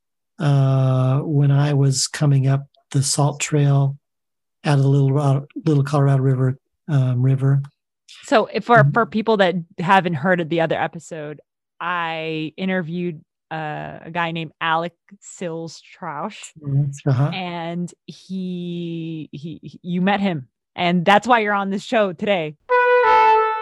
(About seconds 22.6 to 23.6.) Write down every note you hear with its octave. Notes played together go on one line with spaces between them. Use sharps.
B4
A4